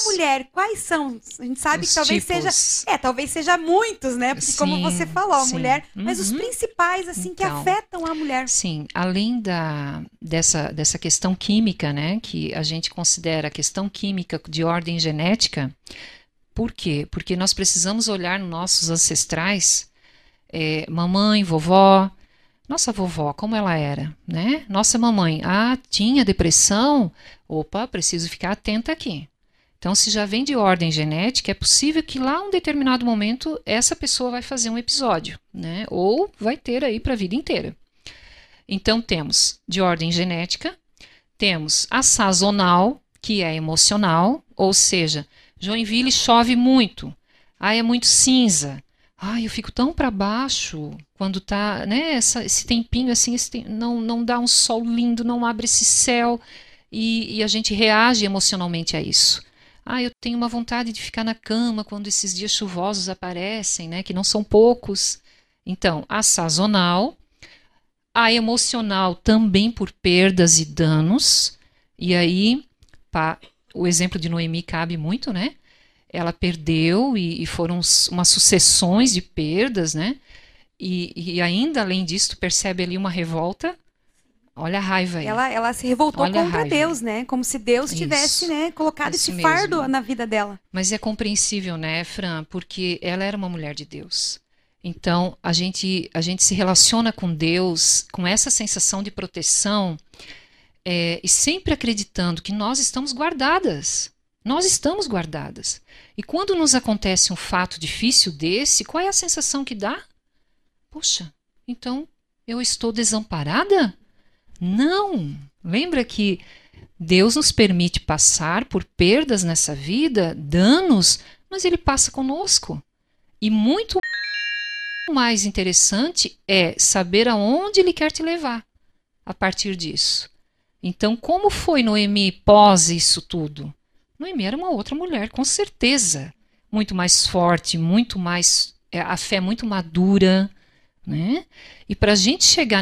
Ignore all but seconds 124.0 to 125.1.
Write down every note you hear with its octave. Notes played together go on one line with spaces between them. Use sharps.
A#6
G#6
D7
F7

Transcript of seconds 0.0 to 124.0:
mulher, quais são? A gente sabe Os que talvez tipos. seja. É, talvez seja muitos, né? Porque, como Sim, você falou, a sim. mulher. Mas os Uhum. principais, assim, que Então. afetam a mulher. Sim, além da, dessa, dessa questão química, né, que a gente considera a questão química de ordem genética, por quê? Porque nós precisamos olhar nos nossos ancestrais, é, mamãe, vovó, nossa vovó, como ela era, né? Nossa mamãe, ah, tinha depressão? Opa, preciso ficar atenta aqui. Então, se já vem de ordem genética, é possível que lá um determinado momento essa pessoa vai fazer um episódio, né? Ou vai ter aí para a vida inteira. Então, temos de ordem genética, temos a sazonal, que é emocional, ou seja, Joinville chove muito, ai é muito cinza, ai eu fico tão para baixo quando tá, né, essa- esse tempinho assim, esse tem- não, não dá um sol lindo, não abre esse céu, e, e a gente reage emocionalmente a isso. Ah, eu tenho uma vontade de ficar na cama quando esses dias chuvosos aparecem, né, que não são poucos. Então, a sazonal, a emocional também por perdas e danos. E aí, pá, o exemplo de Noemi cabe muito, né? Ela perdeu e, e foram umas sucessões de perdas, né? E, e ainda além disso, tu percebe ali uma revolta. Olha a raiva aí. Ela, ela se revoltou Olha contra. Deus, né? Como se Deus Isso. tivesse, né, colocado Isso esse mesmo. fardo na vida dela. Mas é compreensível, né, Fran? Porque ela era uma mulher de Deus. Então, a gente, a gente se relaciona com Deus com essa sensação de proteção é, e sempre acreditando que nós estamos guardadas. Nós estamos guardadas. E quando nos acontece um fato difícil desse, qual é a sensação que dá? Poxa, então eu estou desamparada? Não! Lembra que Deus nos permite passar por perdas nessa vida, danos, mas Ele passa conosco. E muito